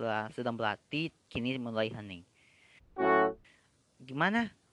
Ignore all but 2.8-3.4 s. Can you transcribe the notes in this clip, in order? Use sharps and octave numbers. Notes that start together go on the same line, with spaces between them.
A2 F#3 A3 C#4 F#4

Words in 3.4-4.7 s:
Gimana?